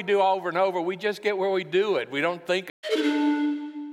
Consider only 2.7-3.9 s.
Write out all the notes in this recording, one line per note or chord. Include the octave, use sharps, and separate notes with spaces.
D#5
A4
D#4
D4